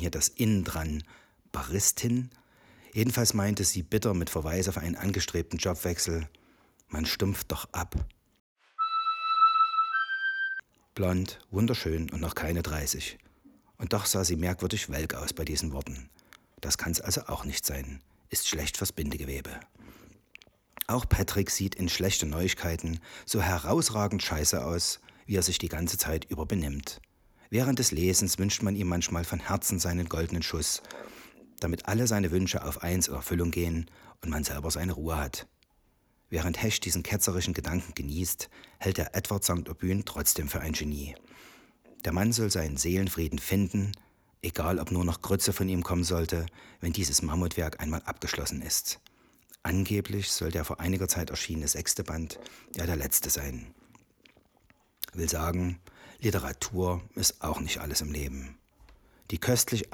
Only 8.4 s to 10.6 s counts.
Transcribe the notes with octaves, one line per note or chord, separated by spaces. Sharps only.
E6
G6